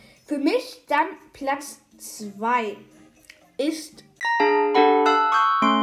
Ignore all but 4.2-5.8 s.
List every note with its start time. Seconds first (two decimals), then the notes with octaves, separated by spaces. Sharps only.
4.21 A#5 A#6 B6
4.40 D4 G#4 F5 A5
4.75 D4 G4 A4 F#5 B5
5.06 F5 A5 E6 F#6
5.32 C#6 D#6 E6 F#6 G6
5.62 A3 C#4 C6 D7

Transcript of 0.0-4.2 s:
Für mich dann Platz 2 ist